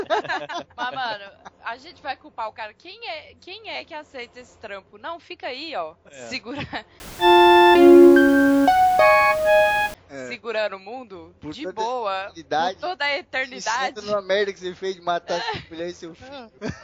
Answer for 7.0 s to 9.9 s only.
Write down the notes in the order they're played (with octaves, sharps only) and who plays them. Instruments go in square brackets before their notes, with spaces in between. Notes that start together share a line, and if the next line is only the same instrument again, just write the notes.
[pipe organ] F4 A5 A6
[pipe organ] C#4 [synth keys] F4
[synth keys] G6
F#5
[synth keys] D#5 [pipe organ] G#5 C#6
[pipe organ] G#5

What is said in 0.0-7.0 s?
Mas, mano, a gente vai culpar o cara. Quem é, quem é que aceita esse trampo? Não, fica aí, ó. É. Segura,